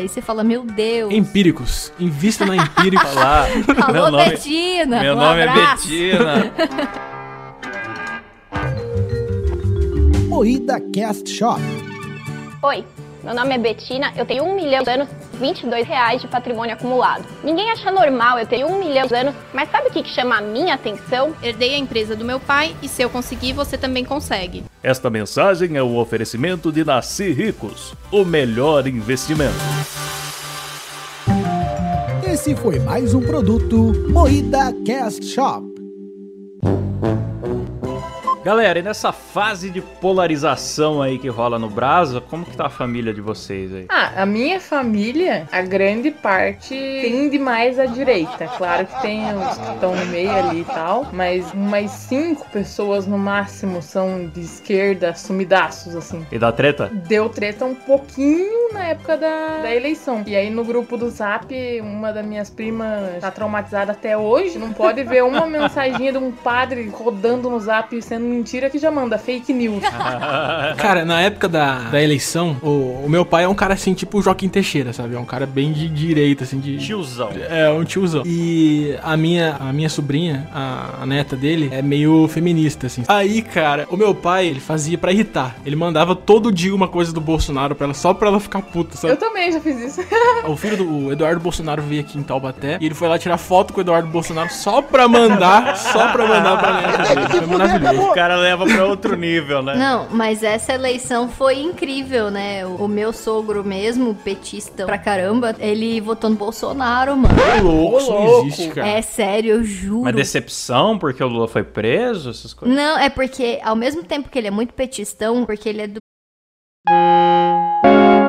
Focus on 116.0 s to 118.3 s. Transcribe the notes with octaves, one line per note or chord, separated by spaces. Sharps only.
F3 G#5
G#3 C#4 F#4 C#5 F5